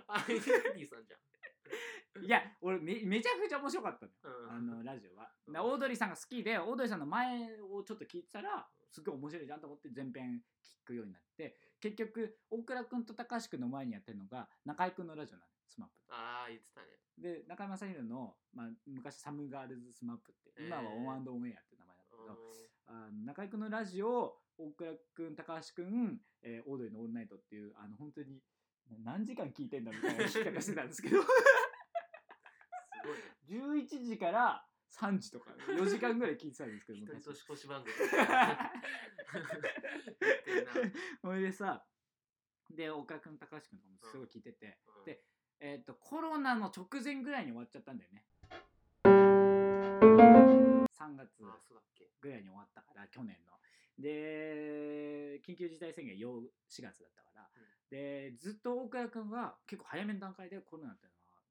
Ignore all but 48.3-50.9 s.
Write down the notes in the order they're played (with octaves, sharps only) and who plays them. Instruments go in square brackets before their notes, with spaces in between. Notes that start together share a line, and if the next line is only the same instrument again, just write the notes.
[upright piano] G3
A3
A#3
C4